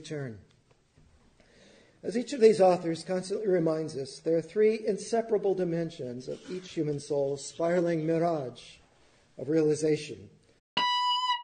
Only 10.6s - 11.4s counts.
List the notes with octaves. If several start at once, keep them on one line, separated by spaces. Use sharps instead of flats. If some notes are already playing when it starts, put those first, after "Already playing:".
B5